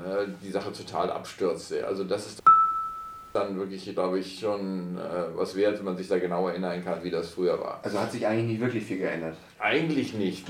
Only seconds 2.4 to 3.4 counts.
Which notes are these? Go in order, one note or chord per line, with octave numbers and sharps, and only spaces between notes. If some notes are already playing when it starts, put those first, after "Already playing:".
E6